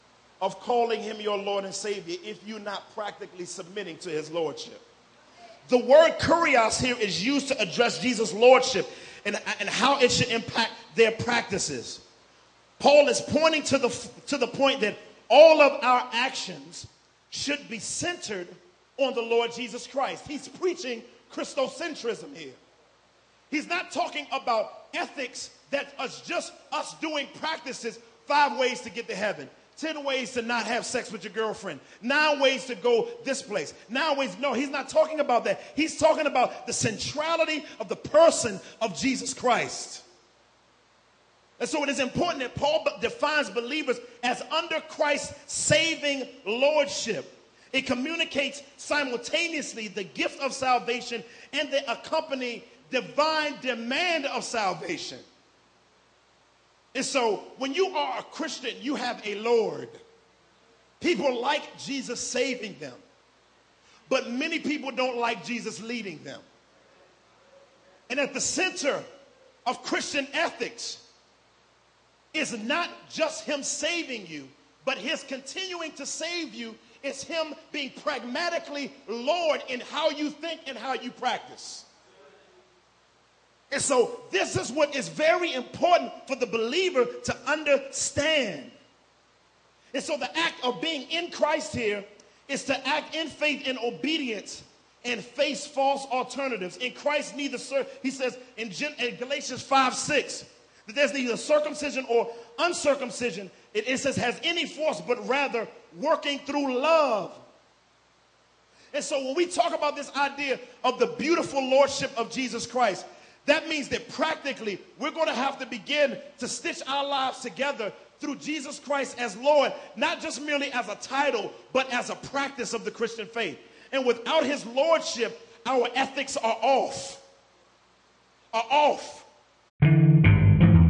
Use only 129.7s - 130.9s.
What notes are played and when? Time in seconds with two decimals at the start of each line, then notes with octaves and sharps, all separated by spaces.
129.82 D3 E3
130.24 G#1 G2 D3
130.60 G#2 E3 F3
130.74 E2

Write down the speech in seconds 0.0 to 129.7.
of calling him your Lord and Savior if you're not practically submitting to his Lordship. The word kurios here is used to address Jesus' Lordship and, and how it should impact their practices. Paul is pointing to the, to the point that all of our actions should be centered on the Lord Jesus Christ. He's preaching Christocentrism here. He's not talking about ethics that us just us doing practices, five ways to get to heaven. 10 ways to not have sex with your girlfriend. Nine ways to go this place. Nine ways. No, he's not talking about that. He's talking about the centrality of the person of Jesus Christ. And so it is important that Paul defines believers as under Christ's saving lordship. It communicates simultaneously the gift of salvation and the accompanying divine demand of salvation. And so when you are a Christian, you have a Lord. People like Jesus saving them, but many people don't like Jesus leading them. And at the center of Christian ethics is not just Him saving you, but His continuing to save you is Him being pragmatically Lord in how you think and how you practice. And so, this is what is very important for the believer to understand. And so, the act of being in Christ here is to act in faith and obedience and face false alternatives. In Christ, neither, serve, he says in, in Galatians 5 6, that there's neither circumcision or uncircumcision, it, it says, has any force, but rather working through love. And so, when we talk about this idea of the beautiful lordship of Jesus Christ, that means that practically we're going to have to begin to stitch our lives together through Jesus Christ as Lord, not just merely as a title, but as a practice of the Christian faith. And without his lordship, our ethics are off. Are off.